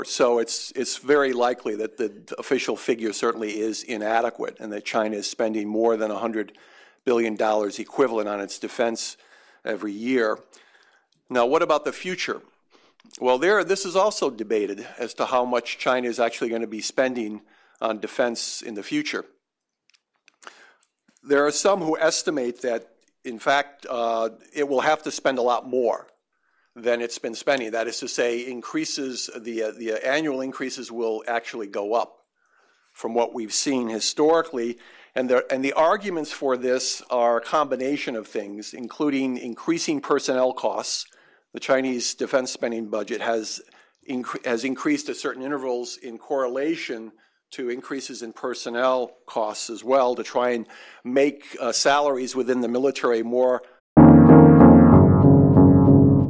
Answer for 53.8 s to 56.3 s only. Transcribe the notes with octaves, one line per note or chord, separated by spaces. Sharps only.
F2 D#3 A#3 C#4
F2 D#3 A#3 C#4
F2 D#3 A#3 C#4
G#1 F#2 C#3
G#1 F#2 C#3
G#1 F#2 C#3
G#1 F#2 C#3